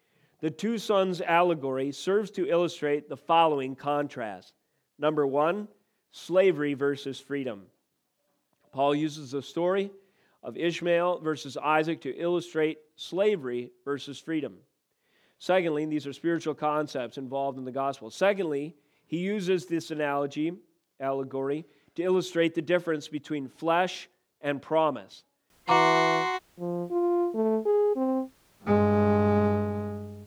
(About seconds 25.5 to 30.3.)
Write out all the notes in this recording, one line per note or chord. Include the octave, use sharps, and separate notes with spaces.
E3 F#4 A#5 C6 D6
F3
F4
A3
G#4
C4
G2 G#3